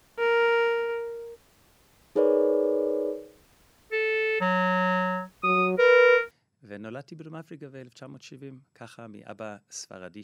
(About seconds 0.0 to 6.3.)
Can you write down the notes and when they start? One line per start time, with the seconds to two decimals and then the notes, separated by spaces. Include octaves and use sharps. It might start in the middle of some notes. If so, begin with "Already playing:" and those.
0.19 A#4
2.16 D#4 G#4 A#4 B4 C#5 D5
3.92 A4
4.41 F#3
5.44 F#3 D#6
5.78 A#4 B4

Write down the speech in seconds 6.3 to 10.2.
ונולדתי בדרום אפריקה ב-1970, ככה מאבא ספרדי